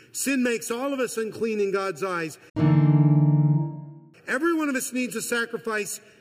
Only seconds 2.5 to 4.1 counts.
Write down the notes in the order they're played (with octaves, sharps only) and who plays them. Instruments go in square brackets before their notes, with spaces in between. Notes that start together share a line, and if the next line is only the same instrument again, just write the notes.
[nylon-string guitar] D3 E3 A#3 D4 D#4